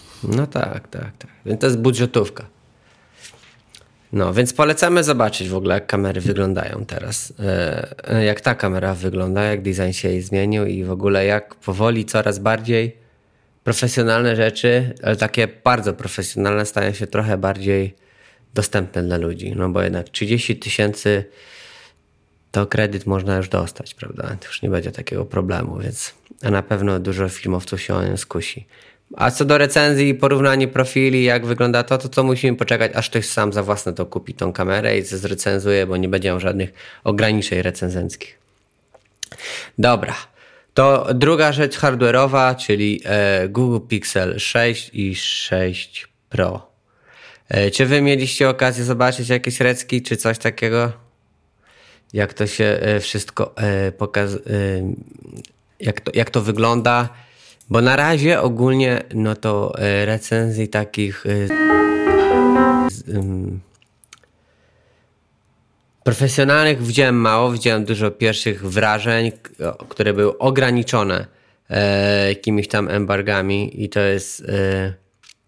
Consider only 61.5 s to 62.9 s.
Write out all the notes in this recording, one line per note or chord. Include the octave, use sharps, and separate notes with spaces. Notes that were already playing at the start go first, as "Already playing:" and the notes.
Already playing: D#4
G#4
G4
B3
C4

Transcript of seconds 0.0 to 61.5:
No tak, tak, tak. Więc to jest budżetówka. No, więc polecamy zobaczyć w ogóle, jak kamery wyglądają teraz. E, jak ta kamera wygląda, jak design się jej zmienił i w ogóle jak powoli coraz bardziej profesjonalne rzeczy, ale takie bardzo profesjonalne stają się trochę bardziej dostępne dla ludzi. No bo jednak 30 tysięcy to kredyt można już dostać, prawda? To już nie będzie takiego problemu, więc na pewno dużo filmowców się o nią skusi. A co do recenzji i porównania profili, jak wygląda to, to, to musimy poczekać, aż ktoś sam za własne to kupi tą kamerę i zrecenzuje, bo nie będzie miał żadnych ograniczeń recenzenckich. Dobra. To druga rzecz hardware'owa, czyli e, Google Pixel 6 i 6 Pro. E, czy wy mieliście okazję zobaczyć jakieś recki, czy coś takiego? Jak to się e, wszystko pokazuje? jak to, jak to wygląda. Bo na razie ogólnie no to e, recenzji takich